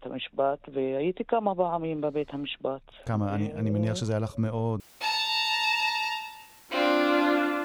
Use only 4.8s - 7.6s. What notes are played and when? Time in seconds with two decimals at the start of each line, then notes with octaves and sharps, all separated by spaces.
5.01 A5 A#5
6.71 C4 D4 F4